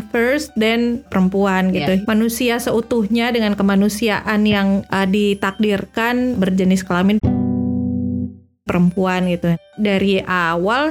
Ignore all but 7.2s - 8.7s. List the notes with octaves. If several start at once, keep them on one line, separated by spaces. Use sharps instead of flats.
F#2 B2 G3 B3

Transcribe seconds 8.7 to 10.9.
perempuan gitu. Dari awal